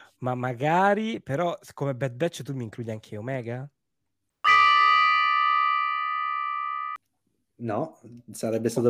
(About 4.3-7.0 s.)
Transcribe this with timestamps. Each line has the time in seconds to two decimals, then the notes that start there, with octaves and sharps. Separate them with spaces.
4.44 D6 D#6 A6 B6 D7